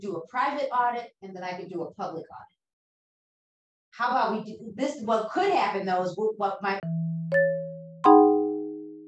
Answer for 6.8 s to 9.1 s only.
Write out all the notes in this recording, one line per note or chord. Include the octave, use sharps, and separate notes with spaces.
E3
C#5 A6
D#4 G#4 F#5 G5 B5 C6